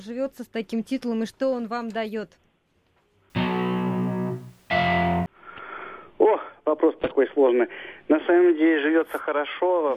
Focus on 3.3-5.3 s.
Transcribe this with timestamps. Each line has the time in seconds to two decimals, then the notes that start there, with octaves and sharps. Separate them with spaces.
3.36 B2 F#3
4.71 F2 E5 F5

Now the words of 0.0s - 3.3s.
живется с таким титулом и что он вам дает?